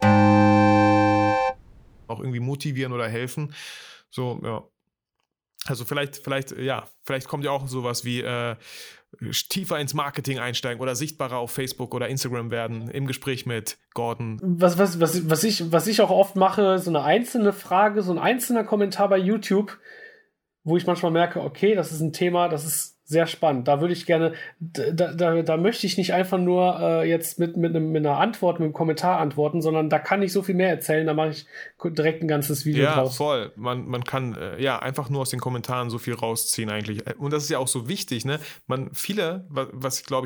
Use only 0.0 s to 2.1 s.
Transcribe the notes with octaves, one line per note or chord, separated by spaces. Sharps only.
G#2 C5 G5 A5